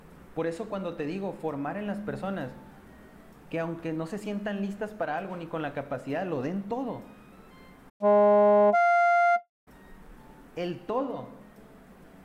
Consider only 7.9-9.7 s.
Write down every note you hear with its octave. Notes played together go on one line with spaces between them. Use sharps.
G#3
F5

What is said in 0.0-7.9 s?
Por eso cuando te digo formar en las personas que aunque no se sientan listas para algo ni con la capacidad, lo den todo.